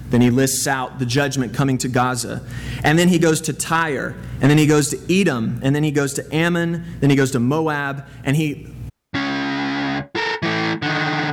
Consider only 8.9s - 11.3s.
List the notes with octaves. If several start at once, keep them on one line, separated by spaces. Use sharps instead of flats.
C#2 C#4
A4 A#4
E3 A3
D3 D#3